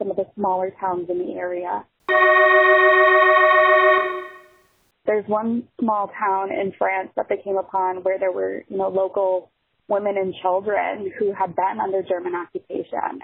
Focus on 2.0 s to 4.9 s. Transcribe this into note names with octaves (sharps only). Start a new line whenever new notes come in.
F#4 D#5